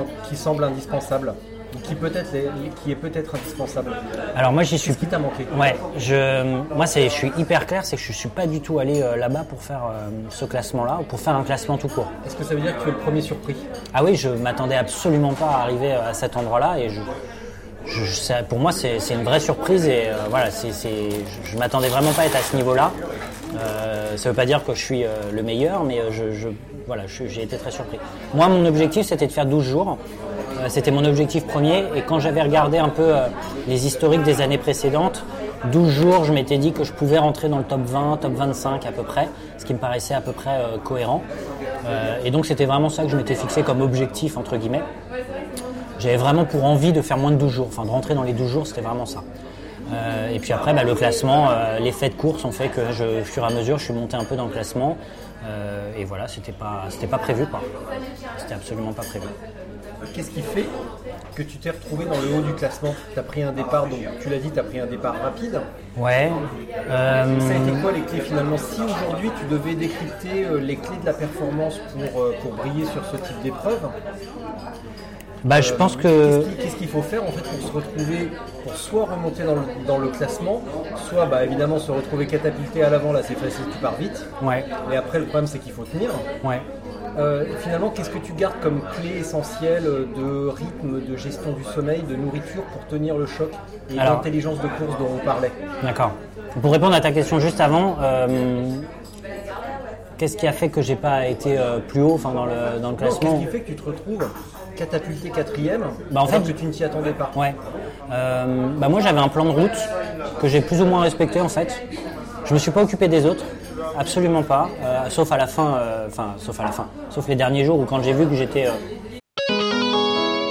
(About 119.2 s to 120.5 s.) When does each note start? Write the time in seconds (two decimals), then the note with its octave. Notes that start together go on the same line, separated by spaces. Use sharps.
119.39 C#5
119.49 G#3 B4
119.60 G#4
119.71 B3 A#4
119.82 B4
119.93 G#4 C#5
120.16 E4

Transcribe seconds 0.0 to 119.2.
qui semble indispensable, ou qui peut-être est, qui est peut-être indispensable? Alors moi j'y suis Qu'est-ce qui t'a manqué? Ouais, je, moi c'est, je suis hyper clair, c'est que je suis pas du tout allé euh, là-bas pour faire euh, ce classement-là, ou pour faire un classement tout court. Est-ce que ça veut dire que tu es le premier surpris? Ah oui, je m'attendais absolument pas à arriver à cet endroit-là, et je, je- ça- pour moi c'est, une vraie surprise, et euh, voilà, c'est, je, je m'attendais vraiment pas à être à ce niveau-là. Euh, ça veut pas dire que je suis euh, le meilleur, mais euh, je, je- voilà, j'ai été très surpris. Moi, mon objectif c'était de faire 12 jours. Euh, C'était mon objectif premier et quand j'avais regardé un peu euh, les historiques des années précédentes, 12 jours, je m'étais dit que je pouvais rentrer dans le top 20, top 25 à peu près, ce qui me paraissait à peu près cohérent. Et donc c'était vraiment ça que je m'étais fixé comme objectif entre guillemets. J'avais vraiment pour envie de faire moins de 12 jours, enfin de rentrer dans les 12 jours, c'était vraiment ça. Euh, et puis après, bah, le classement, euh, les faits de course ont fait que, je, au fur et à mesure, je suis monté un peu dans le classement. Euh, et voilà, c'était pas, c'était pas prévu, quoi. C'était absolument pas prévu. Qu'est-ce qui fait que tu t'es retrouvé dans le haut du classement? Tu as pris un départ, donc tu l'as dit, tu as pris un départ rapide. Ouais. euh, Ça a été quoi les clés finalement? Si aujourd'hui tu devais décrypter les clés de la performance pour, pour briller sur ce type d'épreuve, bah, je pense que. qu'est-ce qui- qu'est-ce qu'il faut faire en fait pour se retrouver, pour soit remonter dans le, dans le classement, soit bah, évidemment se retrouver catapulté à l'avant, là c'est facile, tu pars vite. Ouais, Mais après le problème c'est qu'il faut tenir. ouais. Euh, finalement, qu'est-ce que tu gardes comme clé essentielle de rythme, de gestion du sommeil, de nourriture pour tenir le choc et l'intelligence de course dont on parlait? D'accord. Pour répondre à ta question juste avant, euh, qu'est-ce qui a fait que j'ai pas été euh, plus haut, enfin dans le dans le classement Qu'est-ce qui fait que tu te retrouves catapulté quatrième Bah, en fait, que tu ne t'y attendais pas Ouais. Euh, bah moi j'avais un plan de route que j'ai plus ou moins respecté en fait. Je me suis pas occupé des autres, absolument pas, euh, sauf à la fin, euh, enfin sauf à la fin, sauf les derniers jours où quand j'ai vu que j'étais